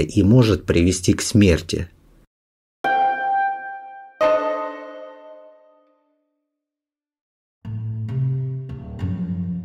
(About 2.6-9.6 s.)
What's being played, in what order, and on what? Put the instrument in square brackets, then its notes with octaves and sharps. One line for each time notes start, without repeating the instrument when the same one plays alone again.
[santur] G5
[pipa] D4 A4 C5 D#5
[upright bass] A2
C3
D1
F#2 F3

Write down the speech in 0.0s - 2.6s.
и может привести к смерти.